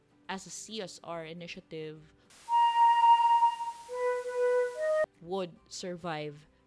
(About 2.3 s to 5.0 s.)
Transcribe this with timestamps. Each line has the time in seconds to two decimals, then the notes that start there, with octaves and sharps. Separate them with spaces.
2.48 A#5
3.89 B4
4.22 B4
4.76 D#5